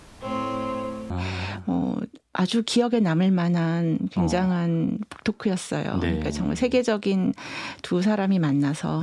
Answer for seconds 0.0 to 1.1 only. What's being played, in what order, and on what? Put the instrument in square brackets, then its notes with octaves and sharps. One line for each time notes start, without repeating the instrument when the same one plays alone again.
[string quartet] A2 C4 C#5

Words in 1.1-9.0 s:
아. 어 아주 기억에 남을 만한 굉장한 어. 북토크였어요. 네. 그러니까 정말 세계적인 두 사람이 만나서